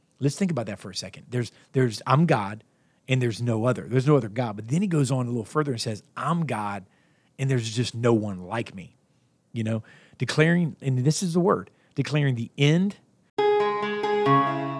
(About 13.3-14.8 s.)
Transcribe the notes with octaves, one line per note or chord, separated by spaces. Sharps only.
G#4
G#3
G#3
G#4
C#3
E4